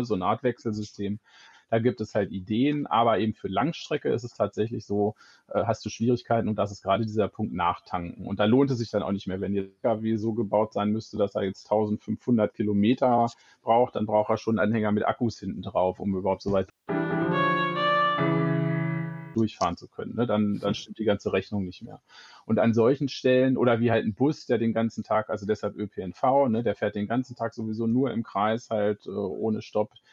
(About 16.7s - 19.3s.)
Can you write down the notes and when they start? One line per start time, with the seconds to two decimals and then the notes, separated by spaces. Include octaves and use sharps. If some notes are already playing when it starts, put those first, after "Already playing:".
16.89 E3 G3 D4
17.11 E3 G3
17.21 D3 F3
17.32 C#5
17.76 D5
18.18 C#3 E3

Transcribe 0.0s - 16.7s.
so eine Art Wechselsystem. Da gibt es halt Ideen, aber eben für Langstrecke ist es tatsächlich so, äh, hast du Schwierigkeiten und das ist gerade dieser Punkt Nachtanken. Und da lohnt es sich dann auch nicht mehr, wenn der LKW so gebaut sein müsste, dass er jetzt 1500 Kilometer braucht, dann braucht er schon einen Anhänger mit Akkus hinten drauf, um überhaupt so weit